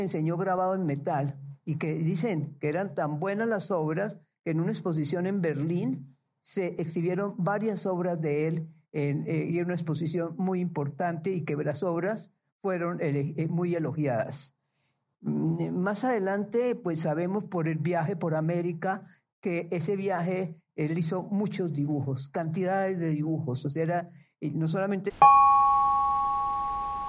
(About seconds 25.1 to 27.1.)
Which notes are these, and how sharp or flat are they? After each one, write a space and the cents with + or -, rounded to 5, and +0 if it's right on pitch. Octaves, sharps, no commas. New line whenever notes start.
G#5 -15 C#6 +0